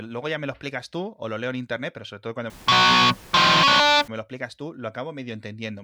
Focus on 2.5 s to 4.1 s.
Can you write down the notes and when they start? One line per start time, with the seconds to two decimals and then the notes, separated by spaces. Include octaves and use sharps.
2.68 B2 F#3
3.34 D#3 F3
3.63 C#4 D4
3.79 D4